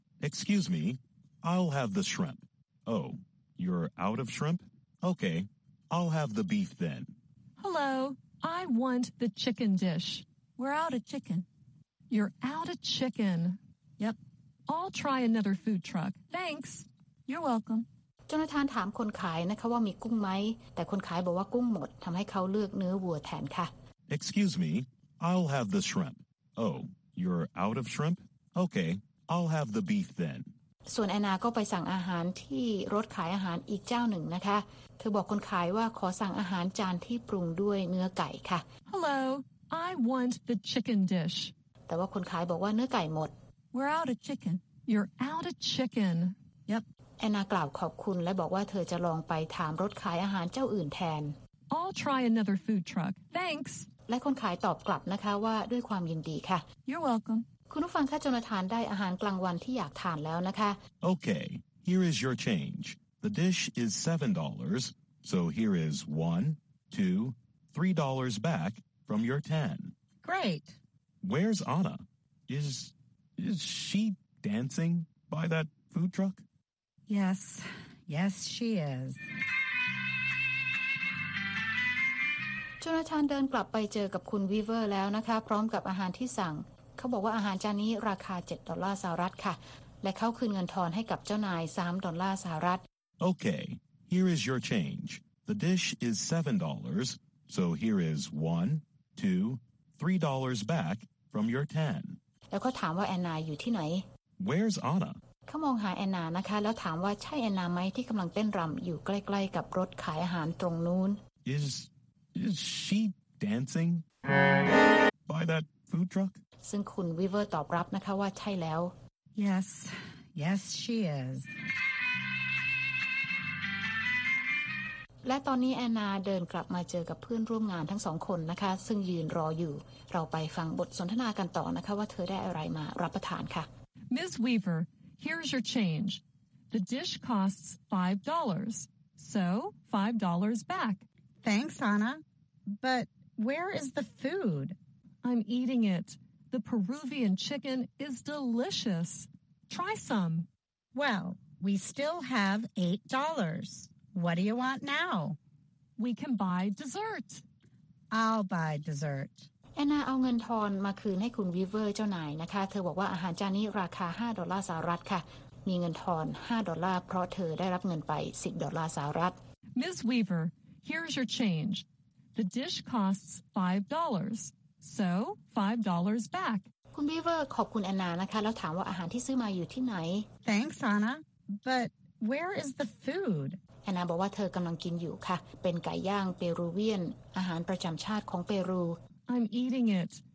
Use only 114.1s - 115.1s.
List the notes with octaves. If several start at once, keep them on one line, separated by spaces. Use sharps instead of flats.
C#3 F#3
A3 C4 D4 G#4 A#4 D#5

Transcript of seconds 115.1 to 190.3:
by that food truck? ซึ่งคุณวีเวอร์ตอบรับนะคะว่าใช่แล้ว Yes, yes, she is. และตอนนี้แอนนาเดินกลับมาเจอกับเพื่อนร่วมงานทั้งสองคนนะคะ ซึ่งยืนรออยู่เราไปฟังบทสนทนากันต่อนะคะ ว่าเธอได้อะไรมารับประทานค่ะ Ms. Weaver, here's your change. The dish costs $5. So, $5 back. Thanks, Anna. But where is the food? I'm eating it. The Peruvian chicken is delicious. Try some. Well, we still have $8. What do you want now? We can buy dessert. I'll buy dessert. แอนนาเอาเงินทอนมาคืนให้คุณวีเวอร์เจ้านายนะคะ เธอบอกว่าอาหารจานนี้ราคา 5 ดอลลาร์สหรัฐค่ะ มีเงินทอน 5 ดอลลาร์เพราะเธอได้รับเงินไป 10 ดอลลาร์สหรัฐ Ms. Weaver, here's your change. The dish costs $5. So, $5 back. คุณวีเวอร์ขอบคุณแอนนานะคะ แล้วถามว่าอาหารที่ซื้อมาอยู่ที่ไหน Thanks, Anna. But where is the food? แอนนาบอกว่าเธอกำลังกินอยู่ค่ะ เป็นไก่ย่างเปรูเวียนอาหารประจำชาติของเปรู I'm eating it.